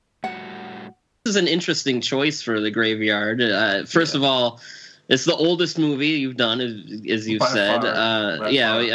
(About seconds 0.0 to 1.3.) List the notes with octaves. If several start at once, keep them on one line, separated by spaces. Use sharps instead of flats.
A2 G3 F#4 F#5